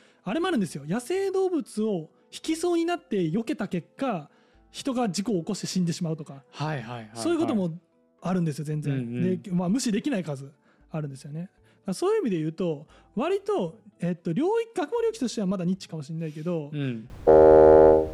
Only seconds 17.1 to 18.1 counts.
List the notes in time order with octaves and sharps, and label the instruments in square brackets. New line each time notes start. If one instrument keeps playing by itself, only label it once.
[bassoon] D#2